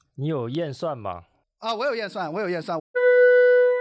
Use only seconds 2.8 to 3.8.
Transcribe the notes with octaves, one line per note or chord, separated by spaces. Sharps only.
B4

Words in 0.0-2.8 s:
你有验算吗？啊，我有验算，我有验算。